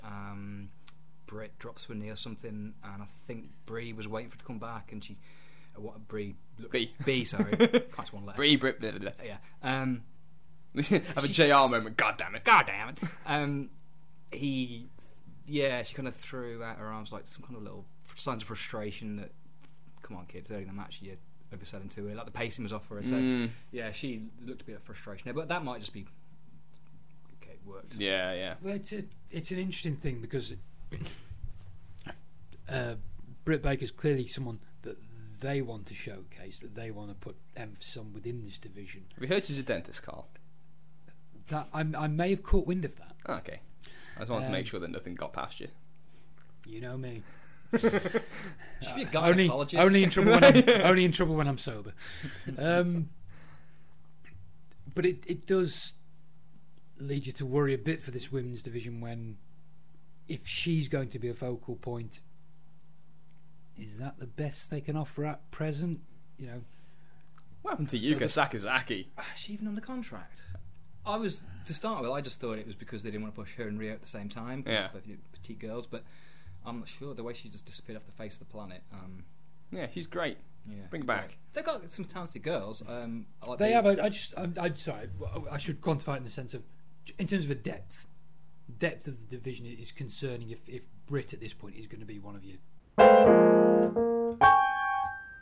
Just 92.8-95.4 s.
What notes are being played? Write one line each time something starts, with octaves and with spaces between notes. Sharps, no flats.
G#3 A3 B4 C5 F5 G5
F3 G#3 A#3
A#3
G5 G#5 C#6 G6